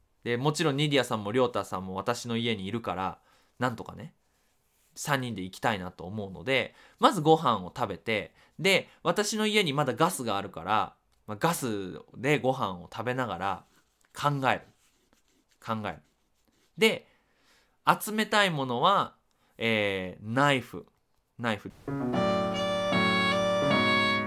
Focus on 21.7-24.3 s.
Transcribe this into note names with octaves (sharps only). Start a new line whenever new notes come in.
C#3
B2
F#2 A2 D5
D5
F#2 A2 C#5
D5
C#3
G#2 B2 C#5